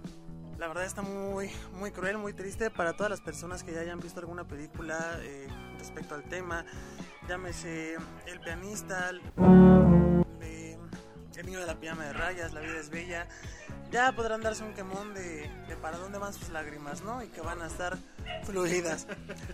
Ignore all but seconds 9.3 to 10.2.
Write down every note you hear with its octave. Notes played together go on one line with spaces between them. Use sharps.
D2 F#3
F3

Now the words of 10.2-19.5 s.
eh, el niño de la pijama de rayas, La vida es bella. Ya podrán darse un quemón de, de para dónde van sus lágrimas, ¿no? Y que van a estar fluidas.